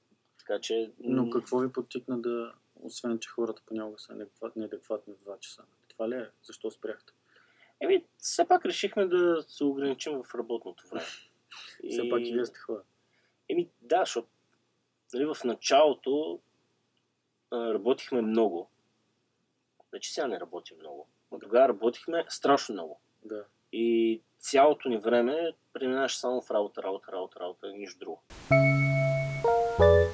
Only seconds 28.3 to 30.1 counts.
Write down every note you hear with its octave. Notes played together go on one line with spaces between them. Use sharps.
C#3 E5 C#7
A#4 F5
F2 G#4 B4 D5 A6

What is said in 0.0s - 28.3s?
Така че... Но какво ви подтикна да, освен че хората понякога са неадекват- неадекватни в 2 часа? Това ли е? Защо спряхте? Еми, все пак решихме да се ограничим в работното време. Все пак и вие сте хора. Еми, да, защото нали, в началото а, работихме много. Значи сега не работим много. Но тогава работихме страшно много. Да. И цялото ни време преминаваше само в работа, работа, работа, работа, нищо друго.